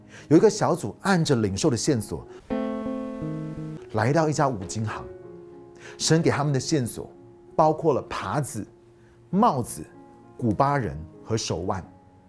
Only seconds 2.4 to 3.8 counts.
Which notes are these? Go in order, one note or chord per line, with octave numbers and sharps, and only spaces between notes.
A3 C4
C4
D#3
D#3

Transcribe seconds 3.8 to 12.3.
来到一家五金行，神给他们的线索包括了耙子、帽子、古巴人和手腕。